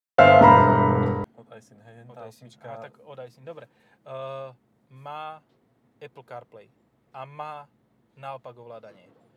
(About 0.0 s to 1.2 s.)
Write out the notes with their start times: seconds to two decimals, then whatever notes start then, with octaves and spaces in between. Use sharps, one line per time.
0.18 G1 C5 E5 F5 F6
0.39 E1 G2 A#5 B5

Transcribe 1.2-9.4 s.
Od iSyn, hej, Od tá osmička. Aha, tak od iSyn, dobre. Uh, má Apple CarPlay a má naopak ovládanie.